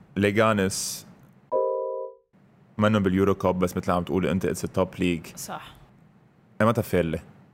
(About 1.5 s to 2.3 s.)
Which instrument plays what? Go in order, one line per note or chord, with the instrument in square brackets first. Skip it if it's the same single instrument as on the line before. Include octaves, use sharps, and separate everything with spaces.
[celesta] G4 A4 A#4 C5 D#5 B5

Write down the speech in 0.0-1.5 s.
ليجانس